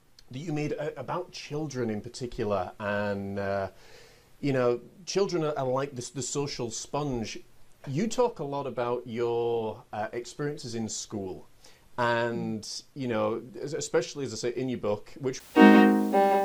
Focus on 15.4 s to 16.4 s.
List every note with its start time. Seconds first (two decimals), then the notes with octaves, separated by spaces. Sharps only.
15.56 G#3 C4 D#4 F#4 A#4
16.13 G3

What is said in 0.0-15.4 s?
that you made about children in particular. And, uh, you know, children are, like this, the social sponge. You talk a lot about your uh, experiences in school. And, you know, especially as I say in your book, which